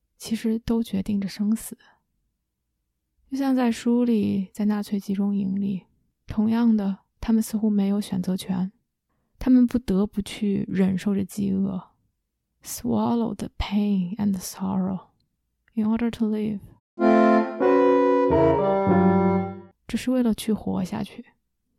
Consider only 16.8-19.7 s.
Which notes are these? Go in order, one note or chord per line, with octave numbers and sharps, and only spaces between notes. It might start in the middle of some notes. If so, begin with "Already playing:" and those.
A3 C4 F4
C#4 F#4 B4 C5
E2 C#3 E4 A#4 A#5
G3 D5
G2 F#3 F4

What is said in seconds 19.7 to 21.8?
只是为了去活下去，